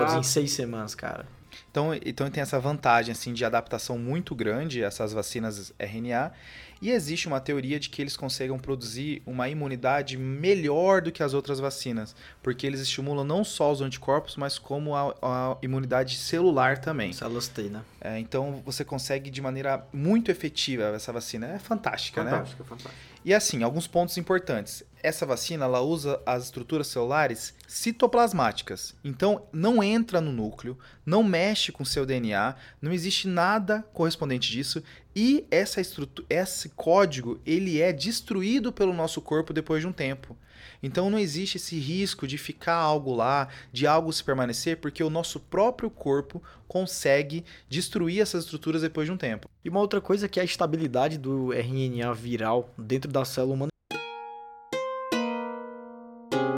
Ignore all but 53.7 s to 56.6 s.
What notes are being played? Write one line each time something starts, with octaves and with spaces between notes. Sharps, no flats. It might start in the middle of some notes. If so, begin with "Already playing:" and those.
A#4 G#5
C5
A#3 B4 D#5 B5
C3 C#4 G#4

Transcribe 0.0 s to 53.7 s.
Produzir em seis semanas, cara. Então, então tem essa vantagem assim de adaptação muito grande essas vacinas RNA e existe uma teoria de que eles conseguem produzir uma imunidade melhor do que as outras vacinas, porque eles estimulam não só os anticorpos, mas como a, a imunidade celular também. Células T, né? É, então você consegue de maneira muito efetiva essa vacina. É fantástica, né? Fantástica, fantástica. E assim, alguns pontos importantes. Essa vacina ela usa as estruturas celulares citoplasmáticas. Então não entra no núcleo, não mexe com seu DNA, não existe nada correspondente disso e essa estrutura, esse código, ele é destruído pelo nosso corpo depois de um tempo. Então não existe esse risco de ficar algo lá, de algo se permanecer, porque o nosso próprio corpo consegue destruir essas estruturas depois de um tempo. E uma outra coisa é que a estabilidade do RNA viral dentro da célula humana